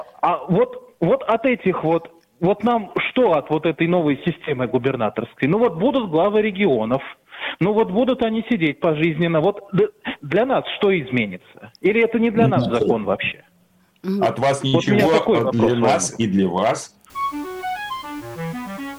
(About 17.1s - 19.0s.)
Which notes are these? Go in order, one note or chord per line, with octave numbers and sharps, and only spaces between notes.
C#6
D4
F#4
F#5
G#5
C6
D4
A#2
E3
B3
G3
C#4